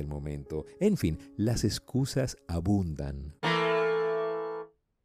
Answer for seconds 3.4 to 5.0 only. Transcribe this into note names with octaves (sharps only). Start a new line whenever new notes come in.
E3 A3 A#3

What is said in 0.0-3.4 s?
el momento. En fin, las excusas abundan